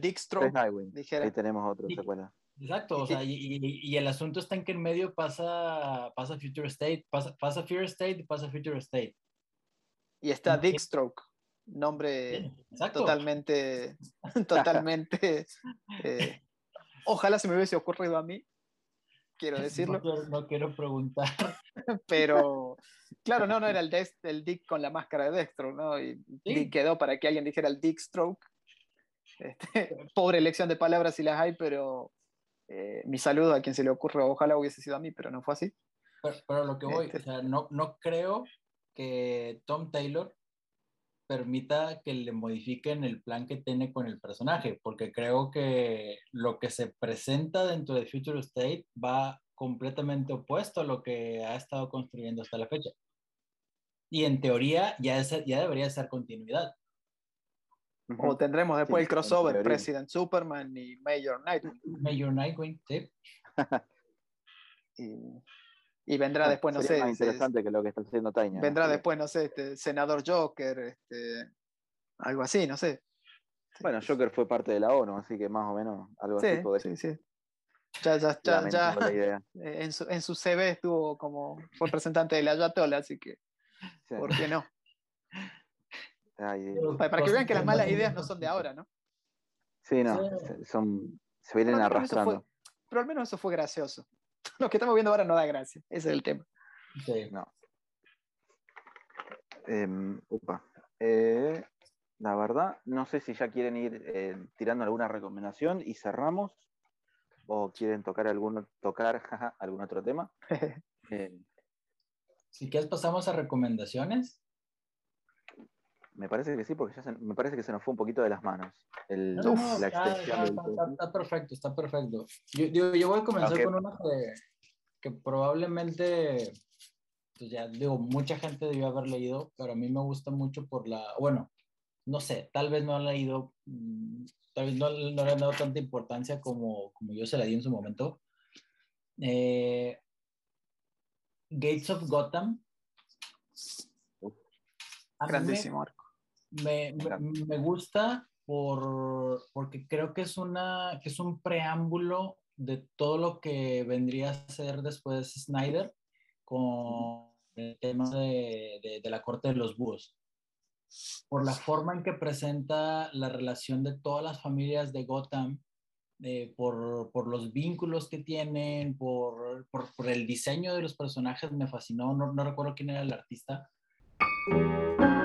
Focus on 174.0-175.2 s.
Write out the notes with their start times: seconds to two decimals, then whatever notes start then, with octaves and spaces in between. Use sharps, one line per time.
174.20 D6 C#7 D#7
174.47 E2 G3
174.99 B1 C4 C#4 G#5 G6